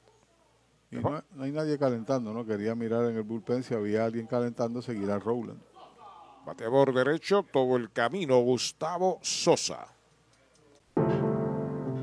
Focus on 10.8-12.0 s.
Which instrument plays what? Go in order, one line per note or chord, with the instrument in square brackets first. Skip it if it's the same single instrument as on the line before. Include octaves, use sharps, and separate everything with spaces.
[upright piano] G1 F2 C3 E3 [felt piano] A3
[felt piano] G3
A3
[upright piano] C3